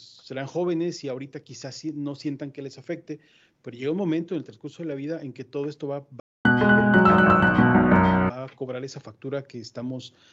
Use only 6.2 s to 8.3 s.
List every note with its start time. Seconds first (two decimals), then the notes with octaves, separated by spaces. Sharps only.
6.45 B2 F#6
6.61 G#3
6.69 F#6
6.78 G#3
6.94 F#3 F#6
7.05 E6
7.09 G#1
7.18 F#6
7.26 G#1 E6
7.42 B1 F#6
7.58 B2
7.74 B1
7.91 F#2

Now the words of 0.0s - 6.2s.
serán jóvenes y ahorita quizás no sientan que les afecte, pero llega un momento en el transcurso de la vida en que todo esto va,